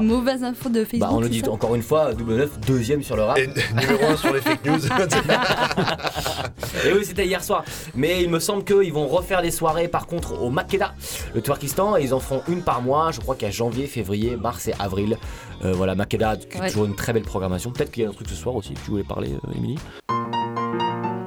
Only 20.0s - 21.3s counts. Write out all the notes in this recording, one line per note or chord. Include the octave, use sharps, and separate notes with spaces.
A#2 C6
A#2
A#5
A#2
A#3 C6
F3
A#5
A#2
F#3 A5